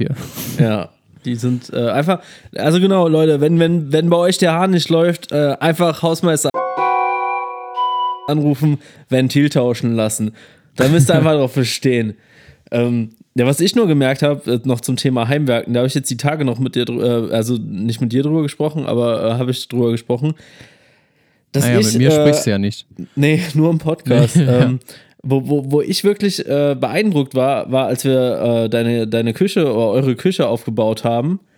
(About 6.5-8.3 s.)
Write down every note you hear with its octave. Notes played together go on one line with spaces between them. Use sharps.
C5 F#5 C#6
F#4 B4 G5
B5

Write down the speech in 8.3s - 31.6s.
anrufen, Ventil tauschen lassen. Da müsst ihr einfach drauf bestehen. Ähm, ja, was ich nur gemerkt habe, äh, noch zum Thema Heimwerken, da habe ich jetzt die Tage noch mit dir, äh, also nicht mit dir drüber gesprochen, aber äh, habe ich drüber gesprochen. Dass Naja, ich, mit mir sprichst du ja nicht. Nee, nur im Podcast. Ähm, wo, wo, wo ich wirklich äh, beeindruckt war, war, als wir äh, deine, deine Küche oder eure Küche aufgebaut haben,